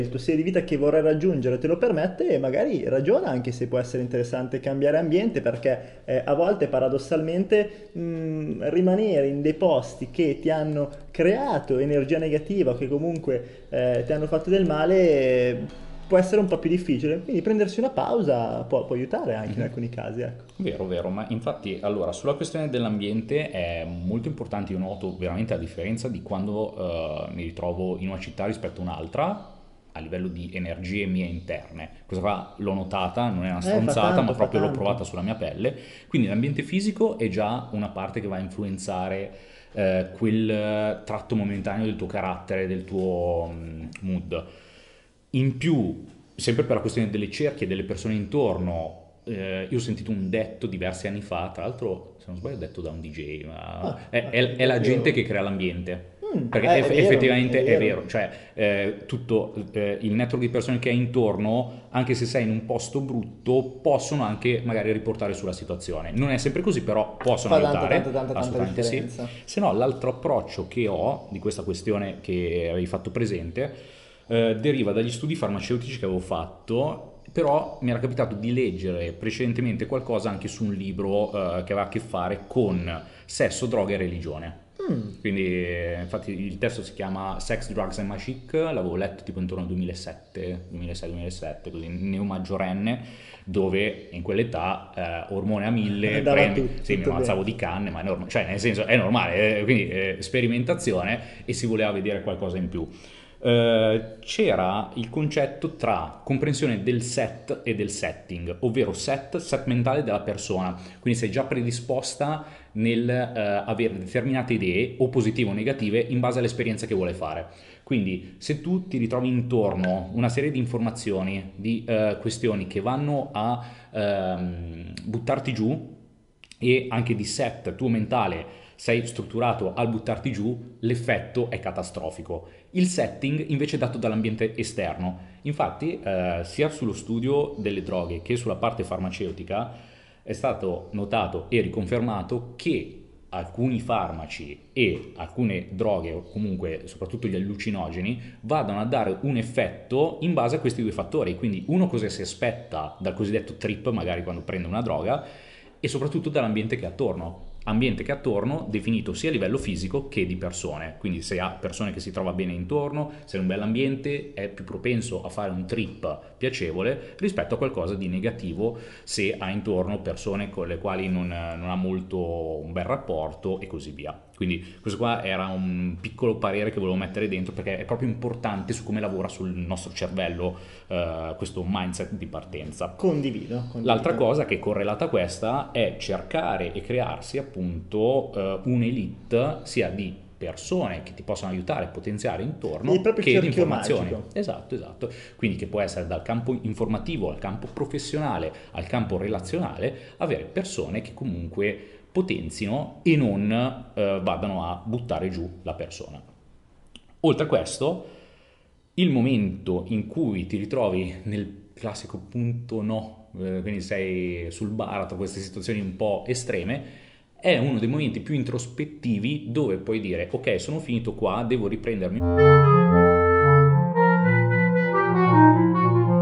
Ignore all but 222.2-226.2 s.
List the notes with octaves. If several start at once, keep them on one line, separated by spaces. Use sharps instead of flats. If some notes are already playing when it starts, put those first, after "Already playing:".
Already playing: F2
C#3 A4
F3 G#4
F2 A4
F2
C#3
F3
F3 A#4
A#2 B4
F3 B4
A#2 B4
G4
F3
F#4
A#2
D#4
F3 E4
F#4
A#2
F4
F3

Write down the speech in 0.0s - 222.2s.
il tuo stile di vita che vorrai raggiungere te lo permette magari ragiona anche se può essere interessante cambiare ambiente perché eh, a volte paradossalmente mh, rimanere in dei posti che ti hanno creato energia negativa che comunque eh, ti hanno fatto del male può essere un po' più difficile, quindi prendersi una pausa può, può aiutare anche mm-hmm. in mhm. alcuni casi. Ecco. Vero, vero, ma infatti allora sulla questione dell'ambiente è molto importante, io noto veramente la differenza di quando uh, mi ritrovo in una città rispetto a un'altra a livello di energie mie interne. Questa qua l'ho notata, non è una eh, stronzata, eh, tanto, ma proprio l'ho provata sulla mia pelle. Quindi l'ambiente fisico è già una parte che va a influenzare eh, quel tratto momentaneo del tuo carattere, del tuo um, mood. In più, sempre per la questione delle cerchie, delle persone intorno, eh, io ho sentito un detto diversi anni fa, tra l'altro, se non sbaglio, detto da un DJ, ma ah, è, è, è la gente che crea l'ambiente. Mm, perché eh, eff- vero, effettivamente è vero, è vero. cioè eh, tutto eh, il network di persone che hai intorno, anche se sei in un posto brutto, possono anche magari riportare sulla situazione. Non è sempre così, però possono Fa aiutare. Tanta, tanta, assolutamente sì. Se no, l'altro approccio che ho di questa questione che avevi fatto presente eh, deriva dagli studi farmaceutici che avevo fatto però mi era capitato di leggere precedentemente qualcosa anche su un libro eh, che aveva a che fare con sesso, droga e religione. Mm. Quindi, infatti, il testo si chiama Sex, Drugs and Magic. L'avevo letto tipo intorno al 2007, 2006-2007, così neo maggiorenne, dove in quell'età eh, ormone a mille, prendi, tutto, sì, tutto mi ammazzavo di canne, ma è normale, cioè nel senso è normale, eh, quindi eh, sperimentazione e si voleva vedere qualcosa in più. Uh, c'era il concetto tra comprensione del set e del setting, ovvero set, set mentale della persona, quindi sei già predisposta nel uh, avere determinate idee, o positive o negative, in base all'esperienza che vuole fare. Quindi se tu ti ritrovi intorno una serie di informazioni, di uh, questioni che vanno a ehm, buttarti giù e anche di set tuo mentale sei strutturato al buttarti giù, l'effetto è catastrofico. Il setting invece è dato dall'ambiente esterno. Infatti, eh, sia sullo studio delle droghe che sulla parte farmaceutica è stato notato e riconfermato che alcuni farmaci e alcune droghe, o comunque soprattutto gli allucinogeni, vadano a dare un effetto in base a questi due fattori. Quindi uno cosa si aspetta dal cosiddetto trip, magari quando prende una droga, e soprattutto dall'ambiente che è attorno ambiente che è attorno definito sia a livello fisico che di persone, quindi se ha persone che si trova bene intorno, se è un bel ambiente è più propenso a fare un trip piacevole rispetto a qualcosa di negativo se ha intorno persone con le quali non, non ha molto un bel rapporto e così via. Quindi questo qua era un piccolo parere che volevo mettere dentro perché è proprio importante su come lavora sul nostro cervello uh, questo mindset di partenza. Condivido, condivido. L'altra cosa che è correlata a questa è cercare e crearsi appunto uh, un'elite sia di persone che ti possono aiutare, potenziare intorno che di informazioni. Magico. Esatto, esatto. Quindi che può essere dal campo informativo al campo professionale al campo relazionale, avere persone che comunque potenzino e non eh, vadano a buttare giù la persona. Oltre a questo, il momento in cui ti ritrovi nel classico punto no, eh, quindi sei sul baratro, queste situazioni un po' estreme, è uno dei momenti più introspettivi dove puoi dire ok sono finito qua, devo riprendermi